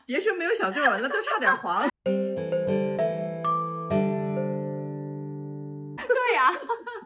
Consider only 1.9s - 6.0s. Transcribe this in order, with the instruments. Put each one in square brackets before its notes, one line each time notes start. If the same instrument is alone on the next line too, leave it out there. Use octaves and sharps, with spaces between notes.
[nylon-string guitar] G3 C4 [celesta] C5
[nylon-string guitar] E3 A3
[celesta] C5
[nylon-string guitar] D3 G3
[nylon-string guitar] E3 A3 [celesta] E5
[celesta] D6
[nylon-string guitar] D3 G3 [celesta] E5
[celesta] C5